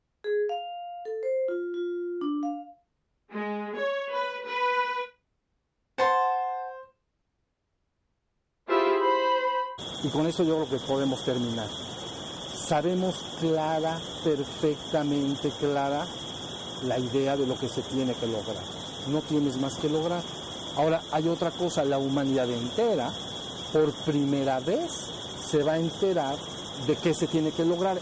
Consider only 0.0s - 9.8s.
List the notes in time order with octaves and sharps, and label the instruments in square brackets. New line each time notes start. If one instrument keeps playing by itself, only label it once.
[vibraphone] G#4
F5
A4
C5
F4
F4
D4
F5
[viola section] G#3
C#5
B4
B4
[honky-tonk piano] C5 [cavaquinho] F#5 A5 C6
[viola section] E4 F4 G4 G#4 C5 E5
C5 B5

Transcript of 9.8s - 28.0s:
y con eso yo creo que podemos terminar, sabemos clara, perfectamente clara, la idea de lo que se tiene que lograr. No tienes más que lograr. Ahora hay otra cosa, la humanidad entera, por primera vez, se va a enterar de qué se tiene que lograr.